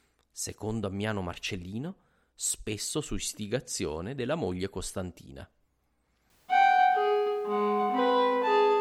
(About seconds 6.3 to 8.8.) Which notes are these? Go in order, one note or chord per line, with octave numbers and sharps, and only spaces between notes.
F#5 G5
G#4
G#3 F#5
C4 B4
G#4 A5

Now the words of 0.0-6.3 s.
secondo Ammiano Marcellino, spesso su istigazione della moglie Costantina.